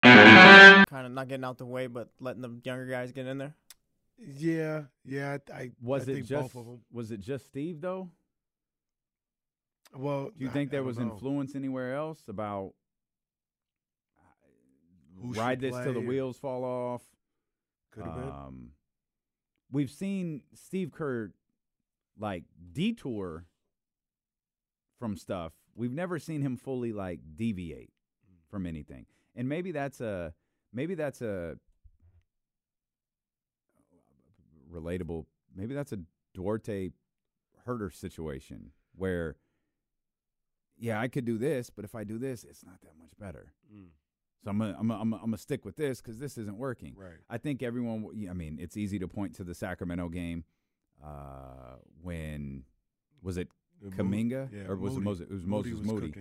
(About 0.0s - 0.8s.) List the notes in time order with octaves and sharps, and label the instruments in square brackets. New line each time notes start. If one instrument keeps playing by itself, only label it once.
[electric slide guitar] B2
G#2
A2
F#3
G3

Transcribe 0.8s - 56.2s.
kind of not getting out the way, but letting the younger guys get in there? Yeah, yeah. I, I Was I it think just both of them. was it just Steve though? Well, Do you think I there don't was know. influence anywhere else about Who ride this till the wheels fall off? Could have been. Um, we've seen Steve Kerr like detour from stuff. We've never seen him fully like deviate from anything. And maybe that's a maybe that's a relatable maybe that's a Duarte Huerter situation where yeah, I could do this, but if I do this, it's not that much better. Mm. So I'm gonna, I'm gonna, I'm gonna, I'm gonna stick with this because this isn't working. Right. I think everyone. I mean, it's easy to point to the Sacramento game uh, when was it Kuminga yeah, or was Moody. it Moses? It was Moody Moses was Moody.